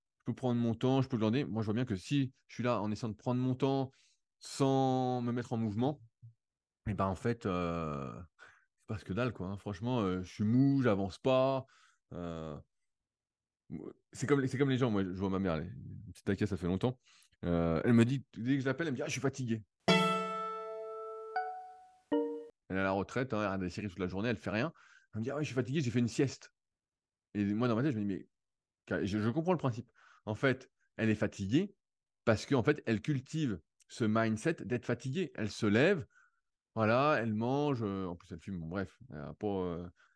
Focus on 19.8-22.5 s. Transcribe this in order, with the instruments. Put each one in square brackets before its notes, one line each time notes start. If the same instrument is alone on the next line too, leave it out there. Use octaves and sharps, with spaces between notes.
[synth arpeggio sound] E3 F#3 [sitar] A4 E5
[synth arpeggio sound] F#5
D4 A#4